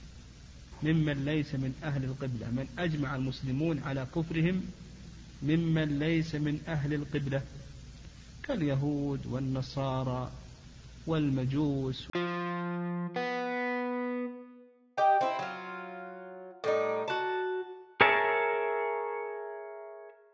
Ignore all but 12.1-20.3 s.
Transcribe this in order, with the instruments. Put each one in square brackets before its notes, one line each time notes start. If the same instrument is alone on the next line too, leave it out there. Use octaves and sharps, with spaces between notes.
[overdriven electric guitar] F3
B3
[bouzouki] G4 D#5 G5
C4 E4
F#3 F4
A2 G3 D#4
F#4 A5
[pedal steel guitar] G#4 A#4 C#5 E5 A5